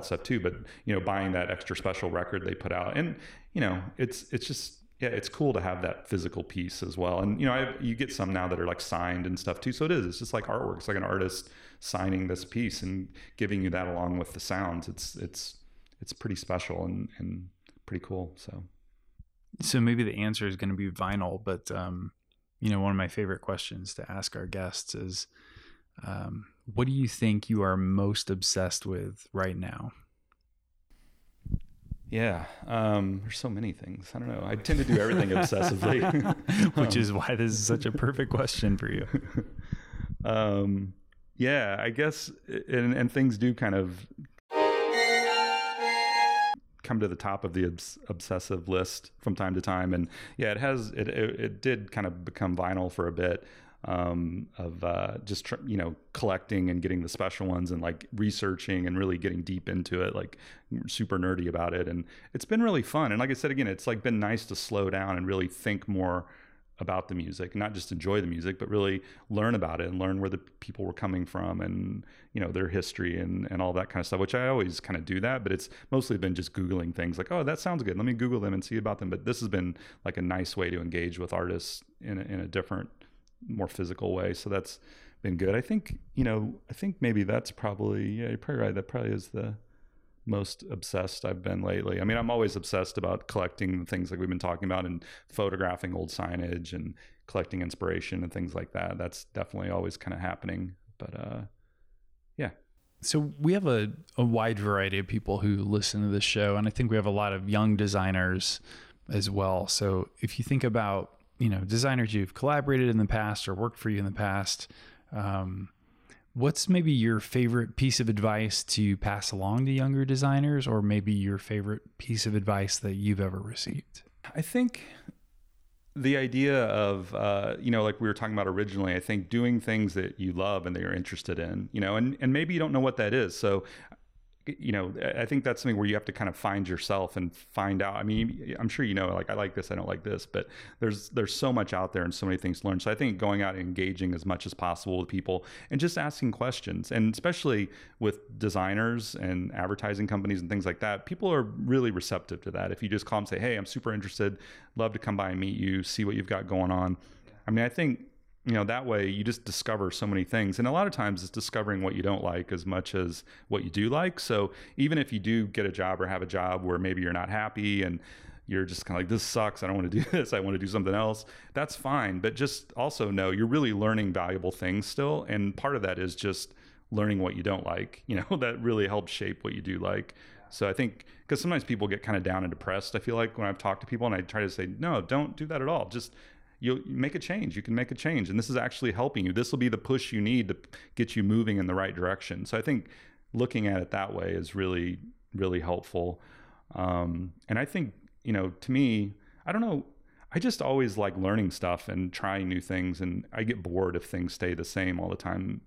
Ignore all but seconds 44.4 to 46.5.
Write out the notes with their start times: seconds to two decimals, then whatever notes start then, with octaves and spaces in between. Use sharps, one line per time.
44.54 D#4 G4 G#4 A#4 C5 D#5
44.92 A#3 F#5 A#6 C7
45.27 G5 A5 F6
45.77 A#3 G#5 A#5 C7
46.16 G#5